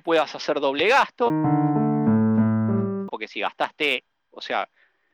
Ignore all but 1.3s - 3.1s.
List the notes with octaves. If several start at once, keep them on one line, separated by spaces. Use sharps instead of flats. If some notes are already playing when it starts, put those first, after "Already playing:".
Already playing: D#3
D3
A3
A2
A2
G3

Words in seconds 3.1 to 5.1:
porque si gastaste, o sea,